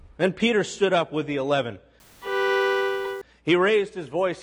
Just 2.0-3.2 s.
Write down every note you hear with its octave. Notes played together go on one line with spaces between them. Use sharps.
G4 B4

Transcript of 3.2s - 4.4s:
He raised his voice.